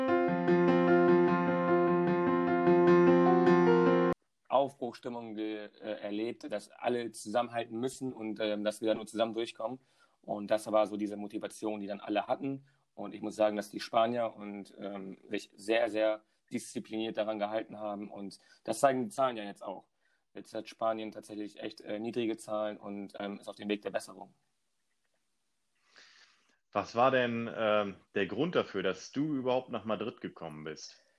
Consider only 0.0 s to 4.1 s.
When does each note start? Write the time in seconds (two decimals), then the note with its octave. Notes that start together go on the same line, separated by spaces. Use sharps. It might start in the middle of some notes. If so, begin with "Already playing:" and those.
Already playing: C4
0.08 F4
0.28 F3
0.48 F3
0.68 C4
0.87 F4
1.08 F3
1.28 F3
1.47 C4
1.68 F4
1.87 F3
2.07 F3
2.27 C4
2.47 F4
2.67 F3
2.87 F3
3.07 C4
3.26 F#4
3.46 F3
3.67 A#4
3.86 C4